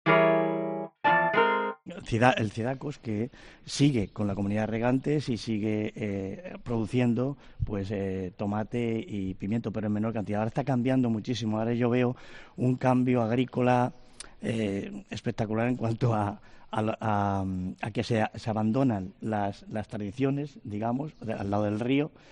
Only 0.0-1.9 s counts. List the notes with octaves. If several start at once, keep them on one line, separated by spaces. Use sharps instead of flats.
E3 G3 E4 G#4 A#4 C#5
E2 F3 A#3 A#4 D5 A5
G#3 C4 A#4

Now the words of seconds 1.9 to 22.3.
el Cidacos que sigue con la comunidad de regantes y sigue eh, produciendo pues eh, tomate y pimiento, pero en menor cantidad. Ahora está cambiando muchísimo. Ahora yo veo un cambio agrícola espectacular en cuanto a, a, a- a que se, se abandonan las, las tradiciones, digamos, de- al lado del río,